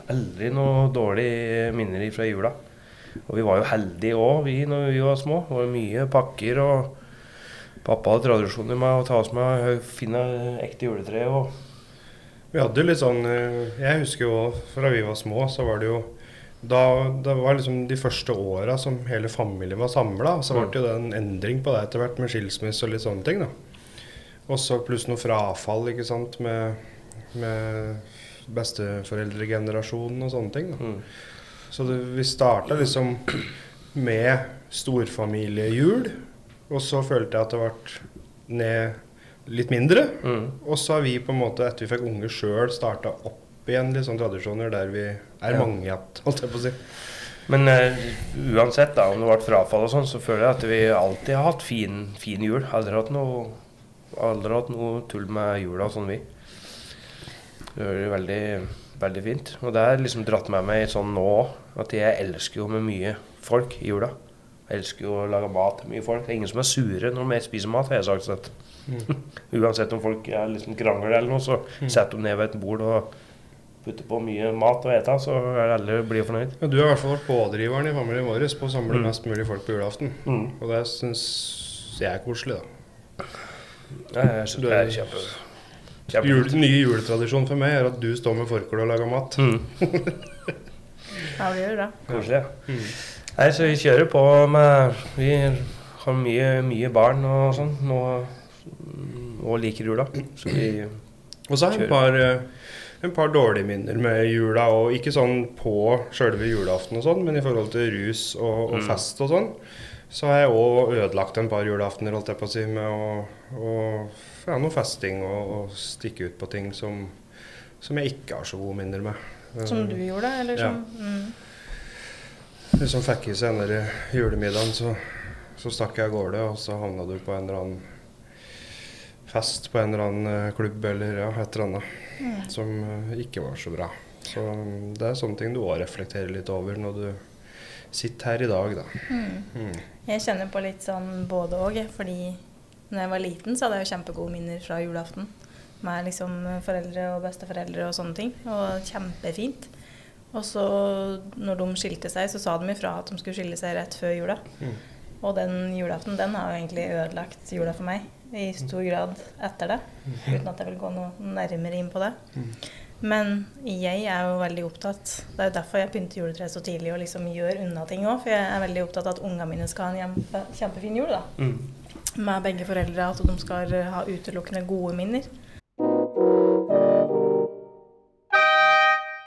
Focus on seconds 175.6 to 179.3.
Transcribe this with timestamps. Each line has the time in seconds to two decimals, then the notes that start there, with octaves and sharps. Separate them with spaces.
175.79 A#2 C4 D#4 F#4 B4
176.16 F#3 E4 F#4 A#4 B4
176.69 A#2 D3 G3 D5 D#5
177.09 B2 D3 G3 F#4 G4 A#4
178.33 D#5 G5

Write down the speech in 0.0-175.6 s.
Aldri noe dårlig minner fra jula. Og vi var jo heldige òg, vi, når vi var små. Det var mye pakker, og pappa hadde tradisjoner med å ta oss med å finne ekte juletre. og Vi hadde jo litt sånn eh, Jeg husker jo fra vi var små, så var det jo da, Det var liksom de første åra som hele familien var samla. Så ble det jo en endring på det etter hvert med skilsmisse og litt sånne ting. da Og så pluss noe frafall, ikke sant, med, med besteforeldregenerasjonen og sånne ting. da Mm. Så det, vi starta liksom med storfamiliejul. Og så følte jeg at det ble ned litt mindre. Mm. Og så har vi på en måte, etter vi fikk unger sjøl, starta opp igjen litt sånne tradisjoner der vi er Ja. mange igjen, holdt jeg på å si. Men uh, uansett da, om det ble frafall og sånn, så føler jeg at vi alltid har hatt fin, fin jul. Aldri hatt noe, aldri hatt noe tull med jula sånn vi. Det er veldig, veldig fint. Og det har liksom dratt med meg sånn nå òg, at jeg elsker jo med mye folk i jula. Jeg elsker jo å lage mat til mye folk. Det er ingen som er sure når de spiser mat, har jeg sagt. Sett. Uansett om folk er liksom krangler eller noe, så setter de ned ved et bord og putter på mye mat og ete, så er alle blir fornøyd. Ja, du har i hvert fall vært pådriveren i familien vår på å samle Mm. mest mulig folk på julaften. Mm. Og det syns jeg er koselig, da. Jeg synes det er kjempe, kjempe Jul, den nye juletradisjonen for meg er at du står med forkle og lager mat. Mm, Ja, vi gjør det. koselig. Ja. Nei, så vi kjører på med Vi har mye, mye barn og sånn og, og liker jula. Så vi Og så har jeg et par, eh, en par dårlige minner med jula, og ikke sånn på sjølve julaften og sånn, men i forhold til rus og, og Mm. fest og sånn, så har jeg òg ødelagt en par julaftener, holdt jeg på å si, med å, å ja, noe festing og, og stikke ut på ting som, som jeg ikke har så gode minner med. Som du gjorde, eller Ja. som mm. Liksom fikk i seg den julemiddagen, så, så stakk jeg av gårde, og så havna du på en eller annen fest på en eller annen eh, klubb eller ja, et eller annet Mm. som eh, ikke var så bra. Så mm, det er sånne ting du òg reflekterer litt over når du sitter her i dag, da. Mm. Mm. Jeg kjenner på litt sånn både òg, fordi når jeg var liten, så hadde jeg jo kjempegode minner fra julaften. Med liksom foreldre og besteforeldre og sånne ting. Og kjempefint. Og så når de skilte seg, så sa de ifra at de skulle skille seg rett før jula. Mm. Og den julaften, den har jo egentlig ødelagt jula for meg. I stor grad etter det. Uten at jeg vil gå noe nærmere inn på det. Men jeg er jo veldig opptatt Det er jo derfor jeg pynter juletreet så tidlig og liksom gjør unna ting òg. For jeg er veldig opptatt av at ungene mine skal ha en kjempe, kjempefin jul. da mm. Med begge foreldre. At de skal ha utelukkende gode minner.